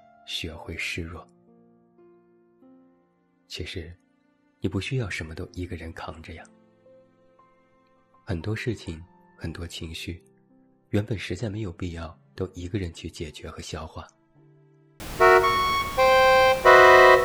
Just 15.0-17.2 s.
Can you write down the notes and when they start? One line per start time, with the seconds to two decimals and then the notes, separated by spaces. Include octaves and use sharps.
15.20 F#4 A#4 E5
15.43 C#6
15.98 C5 G5
16.65 F#4 B4 C5 D#5 E5 B5